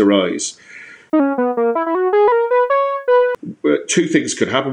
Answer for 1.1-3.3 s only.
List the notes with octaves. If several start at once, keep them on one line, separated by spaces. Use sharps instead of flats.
D#4
C#4
B3
A#3
E4
E4
F#4
G#4
B4
A#4
B4
C#5
B4